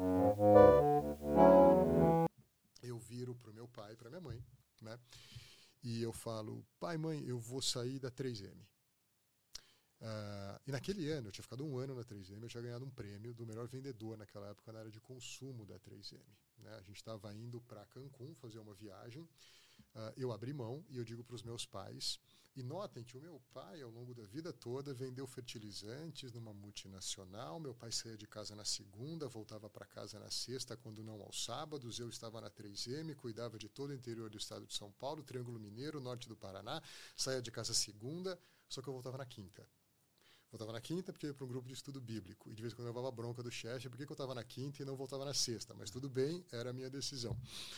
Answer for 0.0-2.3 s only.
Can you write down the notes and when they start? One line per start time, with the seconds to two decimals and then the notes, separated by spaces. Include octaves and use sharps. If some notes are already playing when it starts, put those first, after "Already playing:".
Already playing: F#2
0.15 G#2
0.35 G#2
0.55 D2 B4 D5
0.76 D3
0.96 D2
1.16 D2
1.35 F#3 C#4 E4
1.56 E2
1.76 D2
1.96 E3